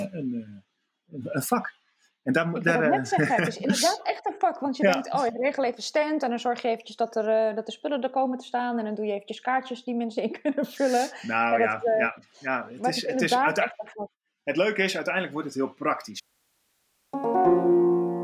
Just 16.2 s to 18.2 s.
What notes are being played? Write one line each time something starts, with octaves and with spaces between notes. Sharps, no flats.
C#4
A#3
F#4
F3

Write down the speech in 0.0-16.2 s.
een, een vak. En daar, ik daar, net zeggen, het is inderdaad echt een vak. Want je denkt, oh, ik regel even stand en dan zorg je eventjes dat, er, dat de spullen er komen te staan. En dan doe je eventjes kaartjes die mensen in kunnen vullen. Nou ja, ja, ja, het is, het is uiteindelijk... Het leuke is, uiteindelijk wordt het heel praktisch.